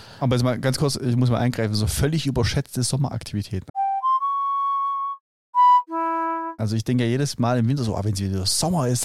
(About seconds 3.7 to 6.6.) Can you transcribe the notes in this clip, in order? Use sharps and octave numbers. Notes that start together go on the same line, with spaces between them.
G5
C6
C#6
B5
E4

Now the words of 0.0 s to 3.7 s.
Aber jetzt mal ganz kurz, ich muss mal eingreifen, so völlig überschätzte Sommeraktivitäten.